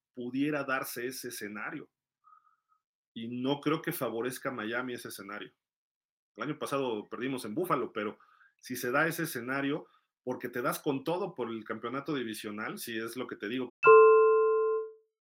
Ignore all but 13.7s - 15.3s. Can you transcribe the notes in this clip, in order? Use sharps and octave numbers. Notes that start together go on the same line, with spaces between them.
A4 C6 F6 E7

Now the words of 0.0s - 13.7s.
Pudiera darse ese escenario. Y no creo que favorezca a Miami ese escenario. El año pasado perdimos en Búfalo, pero si se da ese escenario, porque te das con todo por el campeonato divisional, si es lo que te digo,